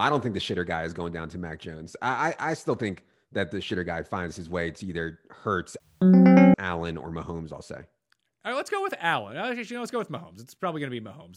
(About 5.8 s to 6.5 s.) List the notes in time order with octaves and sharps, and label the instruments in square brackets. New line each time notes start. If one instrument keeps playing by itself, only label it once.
[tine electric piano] F#3
C4
C4
C#4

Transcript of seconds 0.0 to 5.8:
I don't think the shitter guy is going down to Mac Jones. I, I, I still think that the shitter guy finds his way to either Hurts,